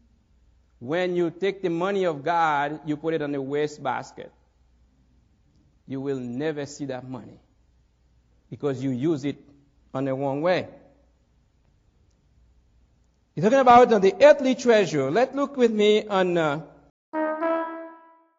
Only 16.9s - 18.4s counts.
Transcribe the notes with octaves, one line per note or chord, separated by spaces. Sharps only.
D#4
E4